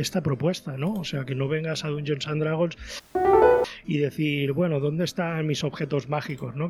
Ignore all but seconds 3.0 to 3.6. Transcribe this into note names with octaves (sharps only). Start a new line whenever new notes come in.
F#4
G4
A4
B4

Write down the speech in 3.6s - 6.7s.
y decir, bueno, ¿dónde están mis objetos mágicos, ¿no?